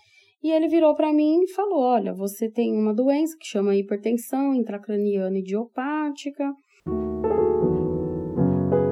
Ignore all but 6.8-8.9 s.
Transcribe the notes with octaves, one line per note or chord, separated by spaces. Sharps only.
D#2 D#3 A3 F#4
A4
G#4
F#4 A4
F#1 E2 D#3 F#3 B3
F#2 C#3 F#3 B3
G#4 B4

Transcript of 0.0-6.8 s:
E ele virou para mim e falou: Olha, você tem uma doença que chama hipertensão intracraniana idiopática